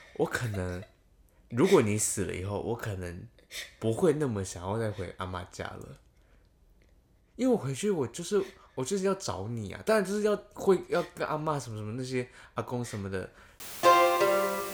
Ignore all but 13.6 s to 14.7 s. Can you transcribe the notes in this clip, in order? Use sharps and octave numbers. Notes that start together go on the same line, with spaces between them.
F4 G4 C5 F5
G3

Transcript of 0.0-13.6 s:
我可能如果你死了以后，我可能不会那么想要再回阿妈家了，因为我回去我就是我就是要找你啊，当然就是要会要跟阿妈什么什么那些阿公什么的